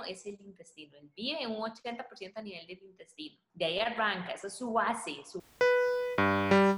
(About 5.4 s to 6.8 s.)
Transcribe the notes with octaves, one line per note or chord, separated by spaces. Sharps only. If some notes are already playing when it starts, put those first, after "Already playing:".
B4
G2
G3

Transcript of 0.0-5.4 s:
es el intestino, él vive un 80% a nivel del intestino, de ahí arranca, esa es su base, su